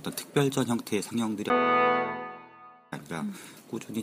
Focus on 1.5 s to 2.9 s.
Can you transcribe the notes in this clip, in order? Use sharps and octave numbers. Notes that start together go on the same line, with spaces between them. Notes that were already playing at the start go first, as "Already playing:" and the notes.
Already playing: E2 B2 A3 B3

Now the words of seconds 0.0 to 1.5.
어떤 특별전 형태의 상영들이